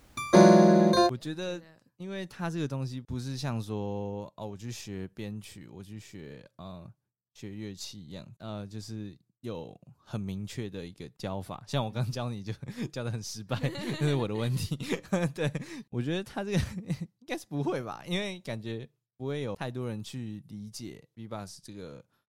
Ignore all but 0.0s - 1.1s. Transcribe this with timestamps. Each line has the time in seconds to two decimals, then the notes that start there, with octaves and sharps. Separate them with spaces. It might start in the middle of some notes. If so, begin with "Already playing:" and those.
0.17 D6
0.33 E3 F#3 G#3 D4 F4
0.93 F4 C5